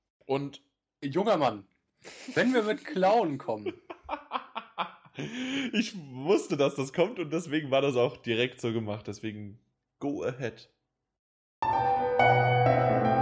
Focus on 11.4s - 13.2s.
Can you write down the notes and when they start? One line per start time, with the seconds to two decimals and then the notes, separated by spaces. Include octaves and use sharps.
11.62 A5
11.73 B3 G5
11.96 B3
12.19 B2 F#5
12.43 B3
12.66 C4 E5
12.90 A2
13.05 G5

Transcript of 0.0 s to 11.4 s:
Und Junger Mann, wenn wir mit Klauen kommen, ich wusste, dass das kommt und deswegen war das auch direkt so gemacht. Deswegen go ahead.